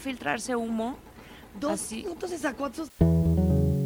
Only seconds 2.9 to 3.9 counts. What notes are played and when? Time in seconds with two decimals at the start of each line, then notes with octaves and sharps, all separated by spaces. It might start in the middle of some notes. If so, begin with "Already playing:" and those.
3.01 E2 E3
3.25 E2
3.37 F#3
3.50 C#3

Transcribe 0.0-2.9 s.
filtrarse humo. Dos Así- minutos se sacó a sus